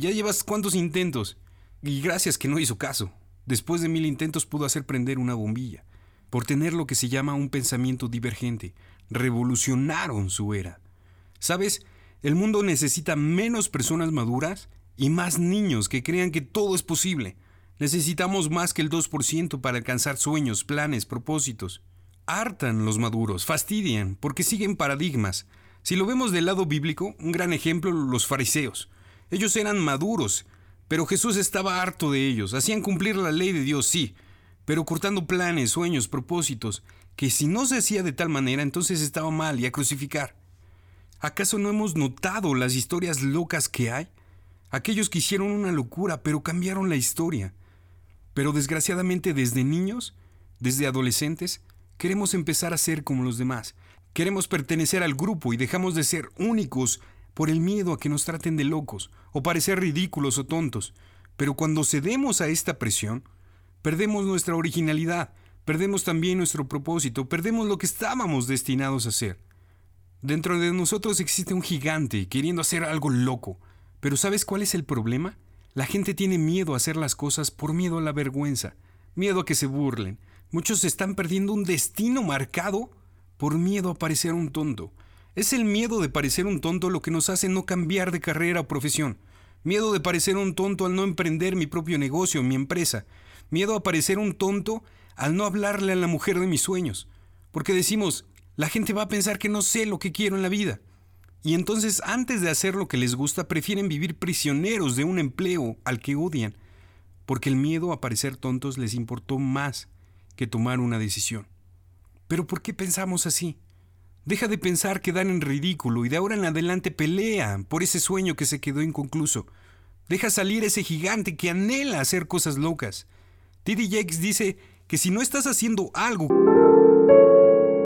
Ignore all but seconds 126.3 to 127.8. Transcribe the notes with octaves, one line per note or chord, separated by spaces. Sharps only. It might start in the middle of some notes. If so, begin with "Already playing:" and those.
Already playing: C#2 C#3 F3 G4
A4
A#4
A4
C#5